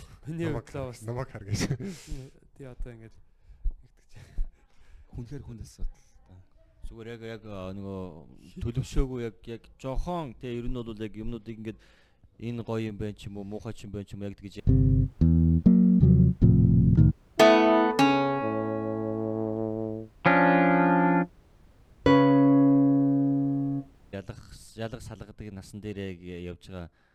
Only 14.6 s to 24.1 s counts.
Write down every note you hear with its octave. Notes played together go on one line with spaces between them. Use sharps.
G1 C3
E2
F#3 A#3
D#2 C3 F3 F#3
D#1 A2 C3 F3
C2 A2 D#3
A3 B3 E4
C#3 C#4
A2
F3 C#4 D4
C#3 C#4 B4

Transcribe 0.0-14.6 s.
Миний бодлоо бас намайг хар гэж тий одоо ингээд нэгтгэж. Хүнхээр хүн асуудал та. Зүгээр яг яг нөгөө төлөвшөөгүй яг яг жохон те ер нь бол яг юмнуудыг ингээд энэ гоё юм байна ч юм уу муухай ч юм байна ч юм яг тэгж